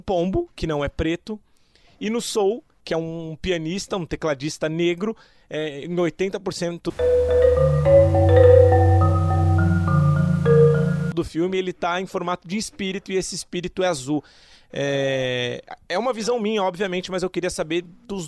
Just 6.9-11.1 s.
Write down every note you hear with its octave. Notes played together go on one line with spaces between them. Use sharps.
D#2 B4
D#2 B4
C5
D3
F#2 C#5
F#2
B4
C5
F#2 B4
F#2
D#3
F#2
F3
D3
F3
D3 A#4
F3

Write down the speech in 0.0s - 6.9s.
pombo, que não é preto. E no Soul, que é um pianista, um tecladista negro, é, em 80%